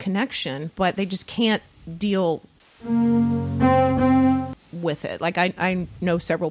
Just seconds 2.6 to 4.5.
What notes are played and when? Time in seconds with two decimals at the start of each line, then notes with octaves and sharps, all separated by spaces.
2.81 F#2 C#3 A#3
3.60 C4
3.98 C4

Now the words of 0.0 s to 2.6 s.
connection, but they just can't deal